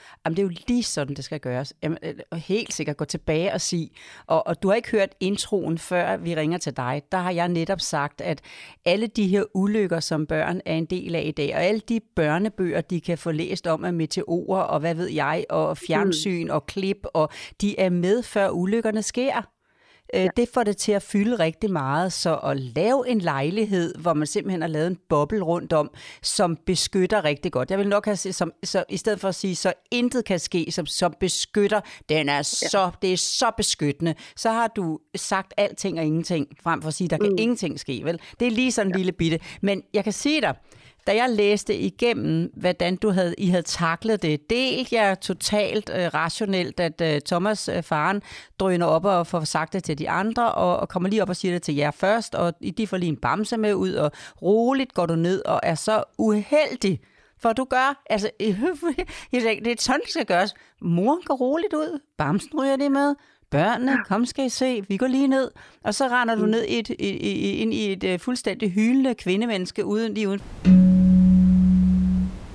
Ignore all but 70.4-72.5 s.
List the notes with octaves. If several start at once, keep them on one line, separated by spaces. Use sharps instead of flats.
D1 F#3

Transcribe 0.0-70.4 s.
Jamen, det er jo lige sådan, det skal gøres. Jamen, øh, helt sikkert gå tilbage og sige, og, og du har ikke hørt introen, før vi ringer til dig. Der har jeg netop sagt, at alle de her ulykker, som børn er en del af i dag, og alle de børnebøger, de kan få læst om af meteorer, og hvad ved jeg, og fjernsyn og klip, og de er med, før ulykkerne sker. Øh, ja. Det får det til at fylde rigtig meget, så at lave en lejlighed, hvor man simpelthen har lavet en boble rundt om, som beskytter rigtig godt. Jeg vil nok have som, så i stedet for at sige, så intet kan ske, som, som beskytter, den er ja. så, det er så beskyttende, så har du sagt alting og ingenting, frem for at sige, der kan mm. ingenting ske, vel? Det er lige sådan en ja. lille bitte. Men jeg kan sige dig, da jeg læste igennem, hvordan du havde, I havde taklet det, delte jeg totalt øh, rationelt, at øh, Thomas, øh, faren, drøner op og får sagt det til de andre, og, og kommer lige op og siger det til jer først, og de får lige en bamse med ud, og roligt går du ned og er så uheldig, for du gør, altså, det er sådan, det skal gøres. Mor går roligt ud, bamsen ryger det med, børnene, kom skal I se, vi går lige ned. Og så render du mm. ned i et, i, i, ind i et uh, fuldstændig hyldende kvindemenneske uden, lige uden